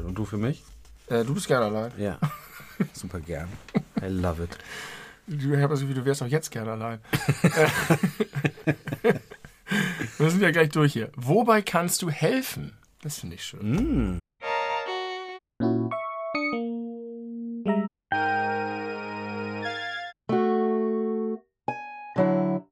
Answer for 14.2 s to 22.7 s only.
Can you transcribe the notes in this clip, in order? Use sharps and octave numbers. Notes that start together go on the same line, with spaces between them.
A#4 C#5 D#5 F5 A5 A#5
F#4
A#2 C#4 E4 F#4
E5 C#6
D4 D#6 C#7
A#3
G3 G#3 E5 A#5
G#2 A#4 G5 D#7
F5 G#6 A6
A3 F#4
G#5
D3 F#3 E4